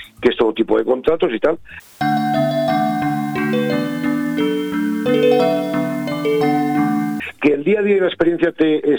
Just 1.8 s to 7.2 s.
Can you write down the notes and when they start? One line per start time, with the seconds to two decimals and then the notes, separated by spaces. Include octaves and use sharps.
2.01 D3 A3 D4 F#5
2.17 F#5
2.34 D3 B3 D4 E5
2.51 E5
2.68 E3 A3 D4 F#5
3.02 D3 A3 D4
3.35 D3 A3 D4 F#4
3.53 B4
3.70 E3 B3 D4 D5
4.03 E3 B3 D4
4.37 F#3 D4 A4
4.72 F#3 A3 D4
5.06 D3 B3 D4 B4
5.14 A4
5.23 B4
5.32 F#5
5.39 F#3 D4 E5
5.73 D3 F#3 B3 D4
6.07 E3 D4 D5
6.25 A4
6.41 D3 B3 D4 F#5
6.75 E3 A3 D4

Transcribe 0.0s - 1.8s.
que es todo tipo de contratos y tal,